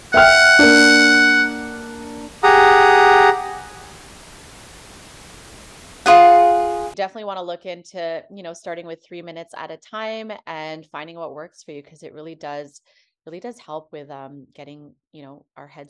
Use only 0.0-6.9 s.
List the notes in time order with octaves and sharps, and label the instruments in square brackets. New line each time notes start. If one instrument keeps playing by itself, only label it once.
[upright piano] E5 G5 F6 [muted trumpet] F#5
[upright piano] A#3 D4
[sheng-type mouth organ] G4 G#4 F#5 A#5 D#6
[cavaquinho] F4 G#4 F#5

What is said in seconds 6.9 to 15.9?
definitely want to look into, you know, starting with three minutes at a time and finding what works for you because it really does really does help with um getting you know our head